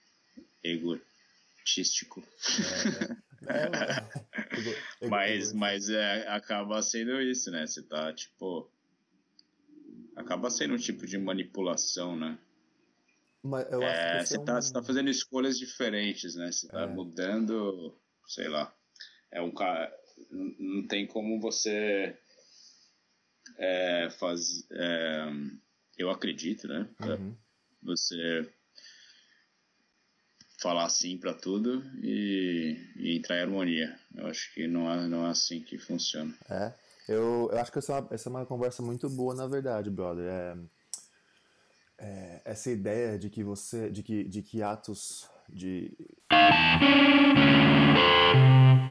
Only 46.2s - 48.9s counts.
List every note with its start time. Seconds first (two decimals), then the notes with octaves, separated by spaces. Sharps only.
46.32 D#4 F5
46.51 E2 A5
46.82 C#4 D4
47.36 D2 C#4
47.95 A4 C5
48.34 C3